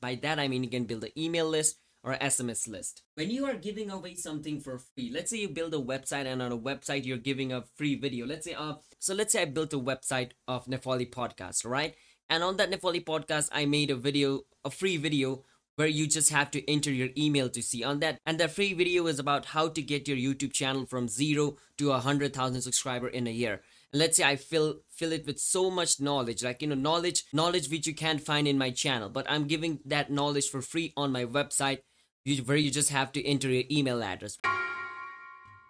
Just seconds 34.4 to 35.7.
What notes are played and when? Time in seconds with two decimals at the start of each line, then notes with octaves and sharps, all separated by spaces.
34.44 C6 C#6 F6 A#6 C#7 D7